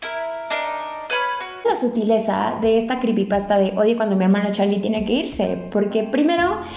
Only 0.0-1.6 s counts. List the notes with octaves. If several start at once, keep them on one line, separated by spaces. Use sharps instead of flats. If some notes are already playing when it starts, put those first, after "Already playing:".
E4 A#4
D4 D#4 A#4
B4 C#5 B5 F6
F#4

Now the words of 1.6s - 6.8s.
la sutileza de esta creepypasta de odio cuando mi hermano Charlie tiene que irse, porque primero